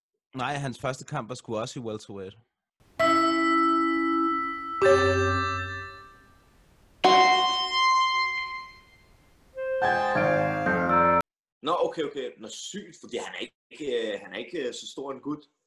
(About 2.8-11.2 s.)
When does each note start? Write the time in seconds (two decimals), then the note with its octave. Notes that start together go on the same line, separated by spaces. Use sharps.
3.00 C#4 E4 E5 E6 B6
4.82 F#2 C4 G4 C#5 D6 G6 A6
7.04 F#4 C6
9.55 C5
9.82 G#3 F#5 G5 A5 G6 G#6
10.15 G#1 F5 G#6 D7
10.66 F2 F3 G6
10.89 D5 A#5 E6